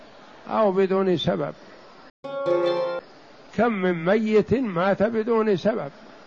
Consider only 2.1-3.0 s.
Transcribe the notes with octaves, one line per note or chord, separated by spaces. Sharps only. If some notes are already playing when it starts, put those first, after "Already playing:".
C#4
F3 G#4 A4
E5 G5 A5 C6
A#4